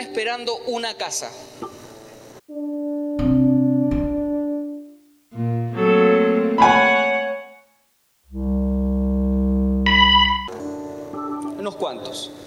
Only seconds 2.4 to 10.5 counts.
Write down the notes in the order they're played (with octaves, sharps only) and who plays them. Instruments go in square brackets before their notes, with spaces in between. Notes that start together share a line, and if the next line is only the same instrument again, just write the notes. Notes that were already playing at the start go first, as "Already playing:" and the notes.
[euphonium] D4
[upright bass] C3
F4
[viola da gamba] A#2
[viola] F#3 A4 [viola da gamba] A3 A#3 C4
[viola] C#5 F#5 [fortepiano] G#5 B5
[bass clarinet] C2
[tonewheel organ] B5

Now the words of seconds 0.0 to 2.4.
esperando una casa?